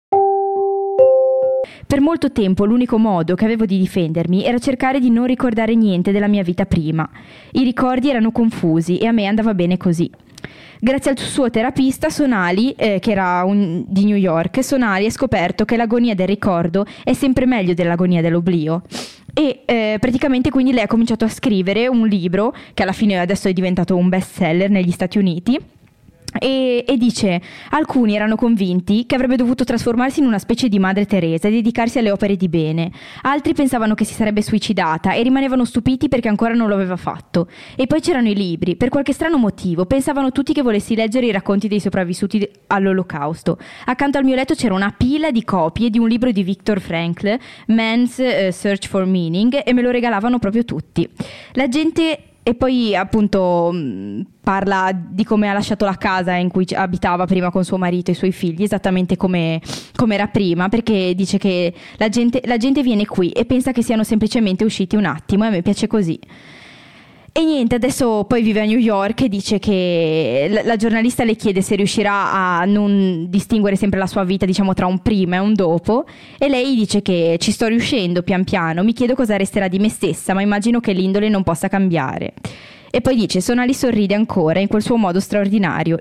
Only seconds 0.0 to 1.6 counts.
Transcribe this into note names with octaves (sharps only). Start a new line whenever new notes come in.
G4 G5
G4
C5
C5